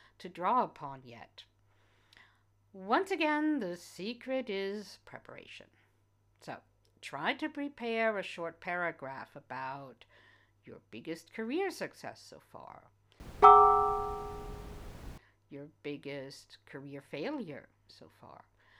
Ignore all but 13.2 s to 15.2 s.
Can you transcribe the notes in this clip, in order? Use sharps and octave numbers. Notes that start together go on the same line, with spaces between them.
G#4 F#5 G5 A#5 D6 E6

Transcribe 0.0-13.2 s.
to draw upon yet. Once again, the secret is preparation. So, try to prepare a short paragraph about your biggest career success so far,